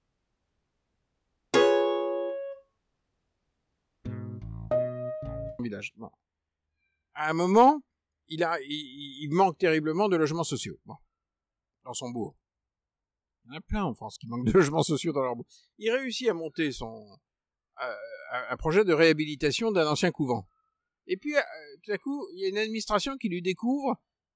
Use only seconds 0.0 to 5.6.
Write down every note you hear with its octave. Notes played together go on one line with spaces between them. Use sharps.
F4 G#4 B4 C#5
G#2 B2
A1
B2 D#5
A1 C#3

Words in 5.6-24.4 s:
village. À un moment, il a, il, manque terriblement de logements sociaux. Bon. Dans son bourg. Il y en a plein en France qui manquent de logements sociaux dans leur bourg. Il réussit à monter son, un un projet de réhabilitation d'un ancien couvent. Et puis, euh, tout à coup, il y a une administration qui lui découvre